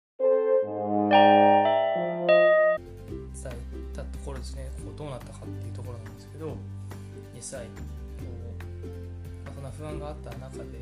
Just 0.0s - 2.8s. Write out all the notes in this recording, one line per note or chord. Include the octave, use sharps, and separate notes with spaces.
C4 A4 C5
G#2
D5 G5 A#5
E5
F3
D#5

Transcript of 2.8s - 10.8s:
伝えたところですねこうどうなったかっていうところなんですけど実際こう、まあ、そんな不安があった中で